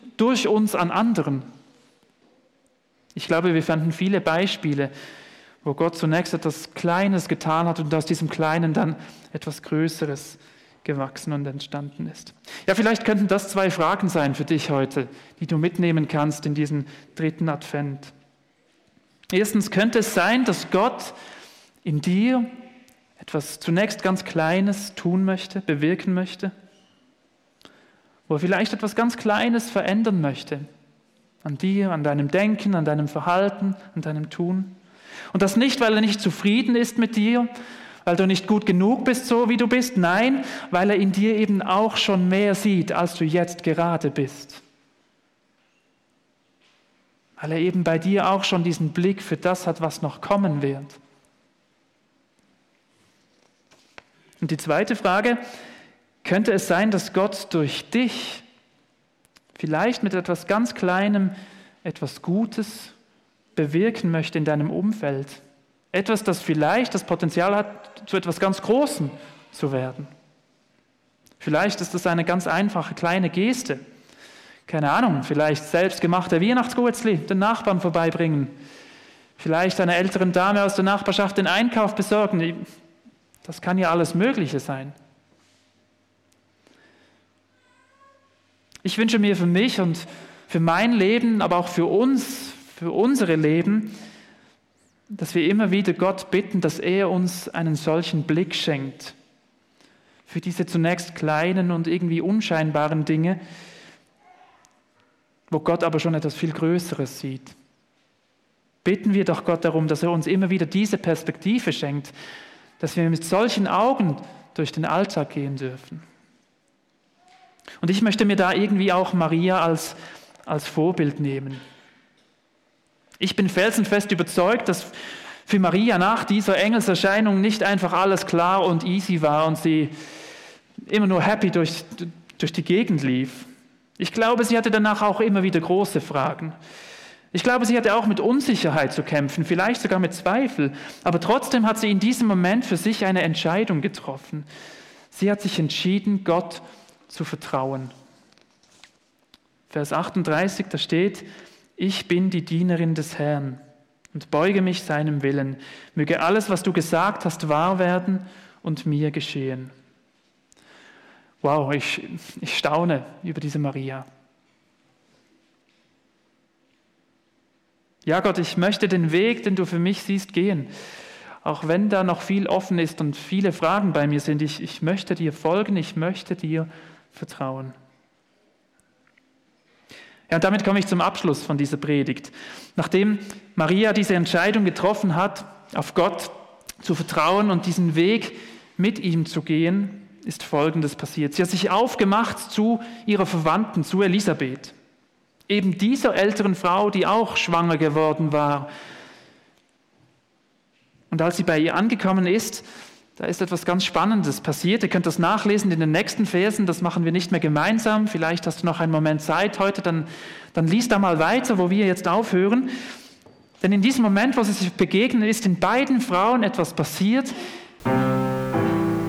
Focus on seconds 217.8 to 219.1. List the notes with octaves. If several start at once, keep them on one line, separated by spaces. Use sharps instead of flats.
C3 G3 C4
A2 E3 G3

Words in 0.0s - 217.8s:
durch uns an anderen. Ich glaube, wir fanden viele Beispiele, wo Gott zunächst etwas Kleines getan hat und aus diesem Kleinen dann etwas Größeres gewachsen und entstanden ist. Ja, vielleicht könnten das zwei Fragen sein für dich heute, die du mitnehmen kannst in diesen dritten Advent. Erstens könnte es sein, dass Gott in dir etwas zunächst ganz Kleines tun möchte, bewirken möchte, wo er vielleicht etwas ganz Kleines verändern möchte, an dir, an deinem Denken, an deinem Verhalten, an deinem Tun. Und das nicht, weil er nicht zufrieden ist mit dir, weil du nicht gut genug bist, so wie du bist. Nein, weil er in dir eben auch schon mehr sieht, als du jetzt gerade bist. weil er eben bei dir auch schon diesen Blick für das hat, was noch kommen wird. Und die zweite Frage, könnte es sein, dass Gott durch dich vielleicht mit etwas ganz Kleinem etwas Gutes bewirken möchte in deinem Umfeld? Etwas, das vielleicht das Potenzial hat, zu etwas ganz Großem zu werden. Vielleicht ist das eine ganz einfache kleine Geste. Keine Ahnung, vielleicht selbstgemachte Weihnachtsgutzli den Nachbarn vorbeibringen. Vielleicht einer älteren Dame aus der Nachbarschaft den Einkauf besorgen. Das kann ja alles Mögliche sein. Ich wünsche mir für mich und für mein Leben, aber auch für uns, für unsere Leben, dass wir immer wieder Gott bitten, dass er uns einen solchen Blick schenkt für diese zunächst kleinen und irgendwie unscheinbaren Dinge, wo Gott aber schon etwas viel Größeres sieht. Bitten wir doch Gott darum, dass er uns immer wieder diese Perspektive schenkt, dass wir mit solchen Augen durch den Alltag gehen dürfen. Und ich möchte mir da irgendwie auch Maria als, als Vorbild nehmen. Ich bin felsenfest überzeugt, dass für Maria nach dieser Engelserscheinung nicht einfach alles klar und easy war und sie immer nur happy durch, durch die Gegend lief. Ich glaube, sie hatte danach auch immer wieder große Fragen. Ich glaube, sie hatte auch mit Unsicherheit zu kämpfen, vielleicht sogar mit Zweifel. Aber trotzdem hat sie in diesem Moment für sich eine Entscheidung getroffen. Sie hat sich entschieden, Gott zu vertrauen. Vers 38, da steht, ich bin die Dienerin des Herrn und beuge mich seinem Willen. Möge alles, was du gesagt hast, wahr werden und mir geschehen. Wow, ich, ich staune über diese Maria. Ja, Gott, ich möchte den Weg, den du für mich siehst, gehen. Auch wenn da noch viel offen ist und viele Fragen bei mir sind, ich, ich möchte dir folgen, ich möchte dir vertrauen. Ja, und damit komme ich zum Abschluss von dieser Predigt. Nachdem Maria diese Entscheidung getroffen hat, auf Gott zu vertrauen und diesen Weg mit ihm zu gehen, ist Folgendes passiert. Sie hat sich aufgemacht zu ihrer Verwandten, zu Elisabeth. Eben dieser älteren Frau, die auch schwanger geworden war. Und als sie bei ihr angekommen ist, da ist etwas ganz Spannendes passiert. Ihr könnt das nachlesen in den nächsten Versen. Das machen wir nicht mehr gemeinsam. Vielleicht hast du noch einen Moment Zeit heute. Dann, dann liest da mal weiter, wo wir jetzt aufhören. Denn in diesem Moment, wo sie sich begegnen, ist in beiden Frauen etwas passiert,